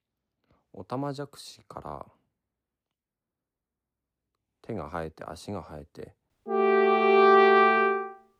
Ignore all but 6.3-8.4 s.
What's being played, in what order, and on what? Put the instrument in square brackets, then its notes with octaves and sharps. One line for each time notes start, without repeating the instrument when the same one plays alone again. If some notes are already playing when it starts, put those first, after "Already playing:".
[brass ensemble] A3 F#4 G4